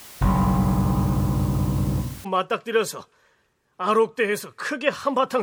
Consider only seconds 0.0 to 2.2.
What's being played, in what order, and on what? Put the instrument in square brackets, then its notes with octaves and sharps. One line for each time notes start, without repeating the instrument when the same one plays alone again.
[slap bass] F#1 B1 G2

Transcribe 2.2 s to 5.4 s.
맞닥뜨려서 아록대에서 크게 한바탕